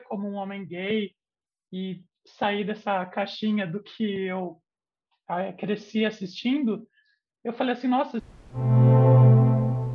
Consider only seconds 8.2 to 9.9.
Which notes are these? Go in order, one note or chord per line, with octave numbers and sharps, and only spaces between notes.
B2 A3 C4